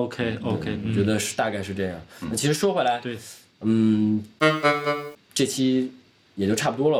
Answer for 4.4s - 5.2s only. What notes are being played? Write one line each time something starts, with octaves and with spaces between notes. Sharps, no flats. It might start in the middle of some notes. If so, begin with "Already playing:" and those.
D#3
D3
D3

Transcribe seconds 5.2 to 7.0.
这期也就差不多了。